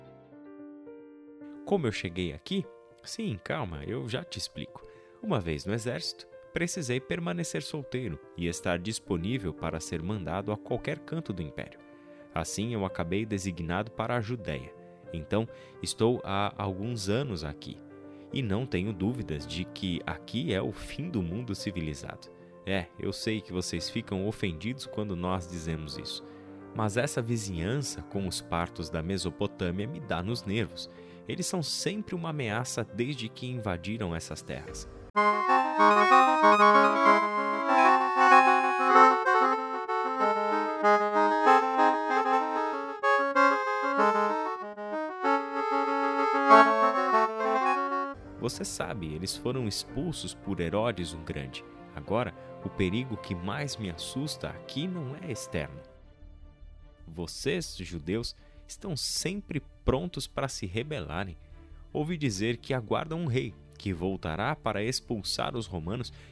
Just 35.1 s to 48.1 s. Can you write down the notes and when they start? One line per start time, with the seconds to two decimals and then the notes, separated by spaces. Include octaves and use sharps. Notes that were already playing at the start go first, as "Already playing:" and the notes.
35.16 G#3 C6
35.33 F#4
35.48 C4 A5
35.64 D#4
35.79 G#3 C#6
35.90 D#6
35.96 F#4 C#6
36.11 C4 D#6
36.27 D#4
36.43 G#3 C#6
36.52 D#6
36.58 G#3 C#6
36.74 C#4 C#6
36.84 D#6
36.89 E4
36.95 C#6
37.05 G#3 C6
37.21 G#3
37.37 C#4
37.52 E4
37.68 C4 A5
37.78 G#5
37.84 F#4 A5
38.00 F#4
38.16 C4 F#5
38.31 C4 G#5
38.47 F#4
38.63 F#4
38.79 C4
38.89 G#4
38.94 C4 A4
39.10 F#4
39.25 F#4 C5
39.34 A4
39.41 C4 G#4
39.52 A4
39.57 C4
39.73 F#4
39.88 F#4 A4
40.05 C4
40.20 G#3 A4
40.35 G#3
40.51 D#4
40.68 G#4
40.83 G#3 G#4
40.99 G#3
41.15 D#4
41.30 G#4
41.46 C4 A4
41.62 C4
41.78 D#4 G#4
41.93 G#4
42.09 C4 C5
42.16 A4
42.24 C4 G#4
42.32 A4
42.40 D#4
42.56 G#4
42.73 C#4
42.88 G#4
43.03 G#4 C#5
43.19 C#4
43.35 C#4 C5
43.51 G#4
43.66 G#4
43.83 C#4
43.98 G#3 A4
44.14 G#3
44.29 D#4
44.45 F#4
44.61 G#3
44.76 G#3
44.92 D#4
45.09 F#4
45.24 C#4 A4
45.39 G#4
45.55 G#4
45.71 C#4
45.87 C#4
46.03 G#4
46.18 G#4
46.34 C#4
46.50 A3 C#5
46.65 A3
46.81 C4
46.97 F#4
47.12 A3 A4
47.28 A3
47.40 C5
47.44 C4 A4
47.54 C5
47.61 F#4 G#5
47.76 C#4
47.91 F#4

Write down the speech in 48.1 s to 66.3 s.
Você sabe, eles foram expulsos por Herodes o Grande. Agora, o perigo que mais me assusta aqui não é externo. Vocês, judeus, estão sempre prontos para se rebelarem. Ouvi dizer que aguardam um rei que voltará para expulsar os romanos